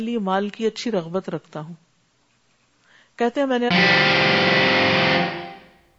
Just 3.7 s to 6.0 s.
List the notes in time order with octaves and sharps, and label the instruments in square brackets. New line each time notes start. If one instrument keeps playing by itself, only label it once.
[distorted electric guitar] F3 G3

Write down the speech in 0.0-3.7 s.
لیے مال کی اچھی رغبت رکھتا ہوں۔ کہتے ہیں، میں نے